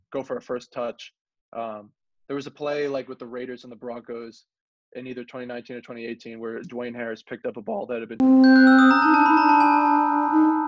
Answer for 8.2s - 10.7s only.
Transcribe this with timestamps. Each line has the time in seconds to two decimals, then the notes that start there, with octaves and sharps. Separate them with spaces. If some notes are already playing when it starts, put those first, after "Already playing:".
Already playing: C4
8.44 G6
8.56 F#6
8.67 E6
8.79 D#6
8.91 C#4 A#5
9.02 A5
9.05 D#4
9.14 D4 A5
9.26 D#4 B5
9.37 D4 A#5
9.49 A5
9.60 G#5
10.31 D#4